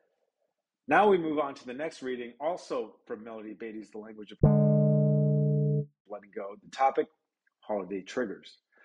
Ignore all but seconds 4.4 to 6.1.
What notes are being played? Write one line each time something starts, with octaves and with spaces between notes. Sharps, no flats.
D3 G#3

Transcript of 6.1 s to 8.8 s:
Letting Go. The topic, holiday triggers.